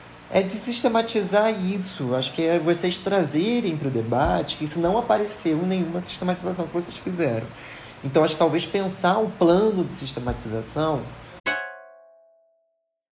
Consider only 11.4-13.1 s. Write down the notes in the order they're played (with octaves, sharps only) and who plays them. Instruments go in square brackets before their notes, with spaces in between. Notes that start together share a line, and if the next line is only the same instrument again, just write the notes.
[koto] C5 C#5 E5 F#5 G#5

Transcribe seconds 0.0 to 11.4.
é de sistematizar isso. Acho que é vocês trazerem para o debate que isso não apareceu em nenhuma sistematização que vocês fizeram. Então, acho que talvez pensar o plano de sistematização